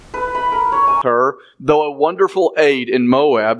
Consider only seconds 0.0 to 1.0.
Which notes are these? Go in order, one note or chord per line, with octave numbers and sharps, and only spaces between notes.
B4
B5
A#4
C#5
G#5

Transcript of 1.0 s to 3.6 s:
her, though a wonderful aid in Moab,